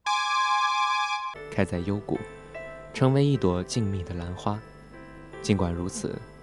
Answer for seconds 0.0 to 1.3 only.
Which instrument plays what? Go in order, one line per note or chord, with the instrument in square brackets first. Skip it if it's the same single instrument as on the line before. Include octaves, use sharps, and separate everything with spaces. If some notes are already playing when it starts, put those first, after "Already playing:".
[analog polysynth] G#5 D6 [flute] C6